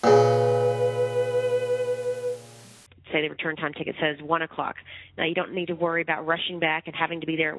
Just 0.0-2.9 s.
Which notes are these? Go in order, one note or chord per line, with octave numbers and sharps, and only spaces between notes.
A#2 C#3 B4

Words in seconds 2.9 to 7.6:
Say the return time ticket says one o'clock. Now you don't need to worry about rushing back and having to be there at